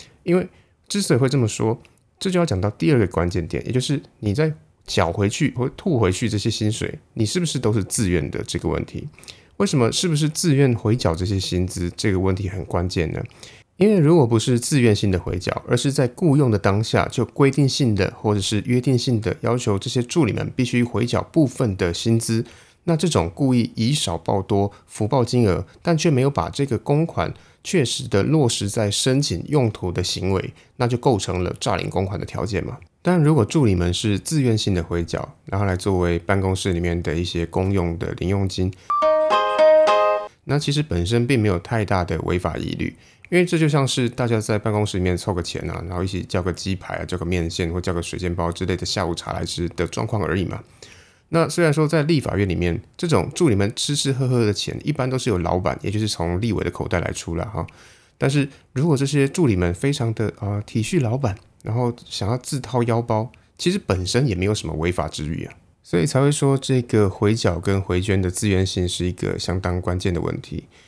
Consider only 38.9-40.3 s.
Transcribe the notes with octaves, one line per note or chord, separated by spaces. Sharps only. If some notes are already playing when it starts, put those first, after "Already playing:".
Already playing: D6
D#4
G#4 C5 D#5
D#4
G#4 C5 D#5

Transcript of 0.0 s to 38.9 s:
因为之所以会这么说，这就要讲到第二个关键点，也就是你在缴回去或吐回去这些薪水，你是不是都是自愿的这个问题。为什么是不是自愿回缴这些薪资这个问题很关键呢？因为如果不是自愿性的回缴，而是在雇佣的当下就规定性的或者是约定性的要求这些助理们必须回缴部分的薪资，那这种故意以少报多、福报金额，但却没有把这个公款确实的落实在申请用途的行为，那就构成了诈领公款的条件嘛？但如果助理们是自愿性的回缴，然后来作为办公室里面的一些公用的零用金。